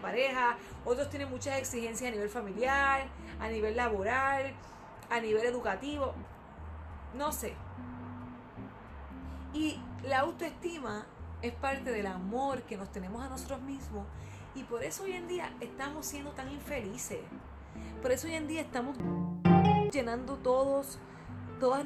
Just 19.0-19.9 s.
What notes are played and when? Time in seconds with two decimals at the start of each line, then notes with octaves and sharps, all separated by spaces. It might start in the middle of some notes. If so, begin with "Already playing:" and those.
Already playing: F#2 D3 F3
19.45 F#2 D3 F3 G4
19.65 G#4